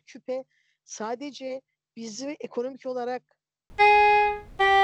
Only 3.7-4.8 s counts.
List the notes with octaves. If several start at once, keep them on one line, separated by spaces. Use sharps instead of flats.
G#4
G4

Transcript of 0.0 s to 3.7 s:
küpe sadece bizi ekonomik olarak